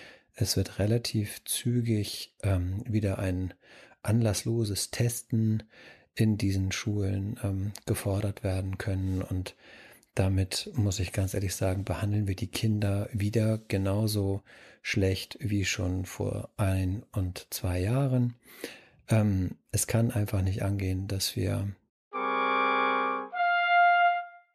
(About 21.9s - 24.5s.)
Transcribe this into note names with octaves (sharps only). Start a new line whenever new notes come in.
G3 C4 G#4 A#4 C#6 D6
F5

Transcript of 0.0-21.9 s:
Es wird relativ zügig ähm, wieder ein anlassloses Testen in diesen Schulen ähm, gefordert werden können. Und damit muss ich ganz ehrlich sagen, behandeln wir die Kinder wieder genauso schlecht wie schon vor ein und zwei Jahren. Ähm, es kann einfach nicht angehen, dass wir